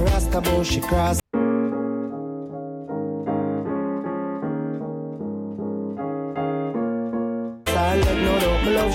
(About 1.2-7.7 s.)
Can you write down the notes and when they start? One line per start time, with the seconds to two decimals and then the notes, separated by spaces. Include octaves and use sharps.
1.33 A#2 A#3 C#4 G#4
1.72 A#2 A#3 C#4 G#4
2.10 D#3 C#4 G#4 C#5 F5
2.49 D#3 C#4 G#4 C#5 F5
2.88 G#2 D#3 C#4 A#4 F5
3.26 G#2 D#3 C#4 A#4 F5
3.65 F3 G#3 C#4
4.04 F3 G#3 C#4
4.42 D#3 A#3 C#4 G#4
4.80 D#3 A#3 C#4 G#4
5.19 G#2 F3 G#3 C#4 A#4
5.58 G#2 F3 G#3 C#4 A#4
5.97 D#3 C#4 G#4 F5
6.35 D#3 C#4 G#4 F5
6.74 A#2 A#3 F4 C#5
7.13 A#2 A#3 F4 C#5